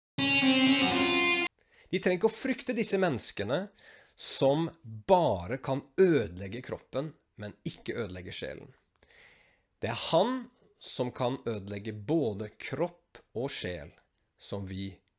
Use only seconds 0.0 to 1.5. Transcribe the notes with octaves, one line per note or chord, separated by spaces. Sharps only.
C#4
C4
C#4
F#4
F4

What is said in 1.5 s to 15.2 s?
De trenger ikke å frykte disse menneskene som bare kan ødelegge kroppen, men ikke ødelegge sjelen. Det er han som kan ødelegge både kropp og sjel, som vi